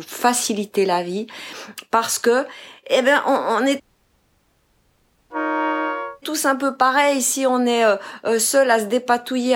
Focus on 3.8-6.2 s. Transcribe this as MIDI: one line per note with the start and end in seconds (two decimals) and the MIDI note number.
5.33 5.96 63
5.33 6.12 65
5.33 6.12 70
5.33 6.12 73